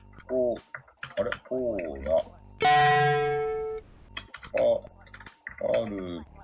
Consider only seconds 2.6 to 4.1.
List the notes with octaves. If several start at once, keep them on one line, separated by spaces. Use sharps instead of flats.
A4 F#5